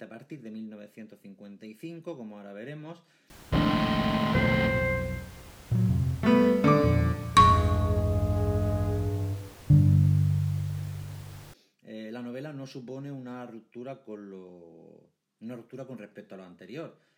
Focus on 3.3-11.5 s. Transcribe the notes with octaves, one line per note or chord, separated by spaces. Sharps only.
F1 A#1 D#2 A2 G#3 D4
B1 F2 C5
A#2 F#3
F2 C3
G3 A3 B3
D3 D6
E2 A#2 F3
A1 E2 G2 G#3 C#6
G2 D3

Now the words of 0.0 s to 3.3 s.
a partir de 1955, como ahora veremos.